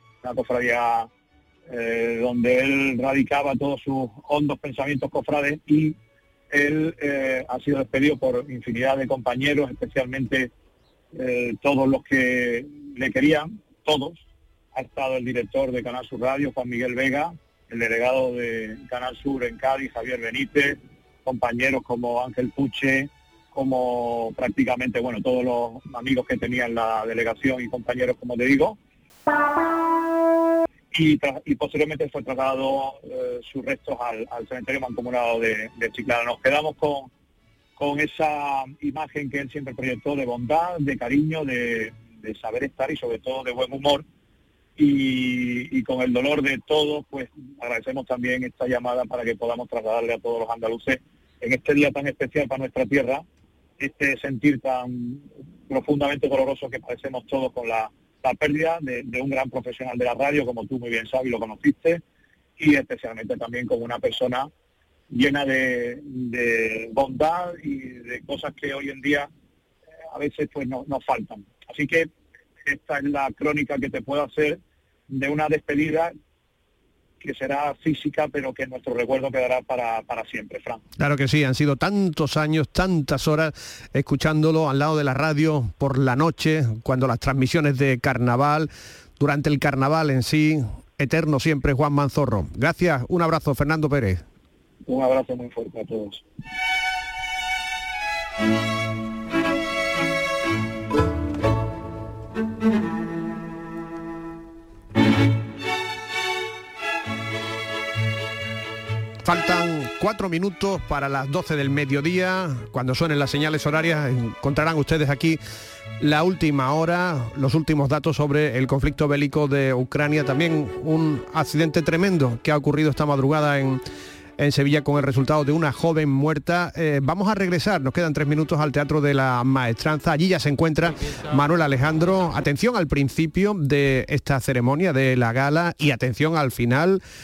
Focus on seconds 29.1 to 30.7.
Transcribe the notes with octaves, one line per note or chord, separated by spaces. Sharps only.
D4
E4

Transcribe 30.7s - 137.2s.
y, posteriormente fue trasladado eh, sus restos al, cementerio mancomunado de, de, Chiclana. Nos quedamos con, con esa imagen que él siempre proyectó de bondad, de cariño, de, saber estar y sobre todo de buen humor. Y, y, con el dolor de todos, pues agradecemos también esta llamada para que podamos trasladarle a todos los andaluces en este día tan especial para nuestra tierra, este sentir tan profundamente doloroso que padecemos todos con la la pérdida de, un gran profesional de la radio, como tú muy bien sabes y lo conociste, y especialmente también como una persona llena de, bondad y de cosas que hoy en día eh, a veces pues no, nos faltan. Así que esta es la crónica que te puedo hacer de una despedida que será física, pero que nuestro recuerdo quedará para, siempre, Fran. Claro que sí, han sido tantos años, tantas horas escuchándolo al lado de la radio por la noche, cuando las transmisiones de carnaval, durante el carnaval en sí, eterno siempre Juan Manzorro. Gracias, un abrazo, Fernando Pérez. Un abrazo muy fuerte a todos. Faltan cuatro minutos para las 12 del mediodía. Cuando suenen las señales horarias encontrarán ustedes aquí la última hora, los últimos datos sobre el conflicto bélico de Ucrania. También un accidente tremendo que ha ocurrido esta madrugada en en Sevilla con el resultado de una joven muerta. Eh, vamos a regresar, nos quedan tres minutos al Teatro de la Maestranza. Allí ya se encuentra Manuel Alejandro. Atención al principio de esta ceremonia de la gala y atención al final.